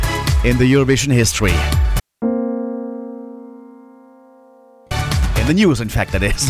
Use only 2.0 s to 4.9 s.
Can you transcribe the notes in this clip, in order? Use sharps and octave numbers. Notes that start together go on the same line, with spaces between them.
A#3 C4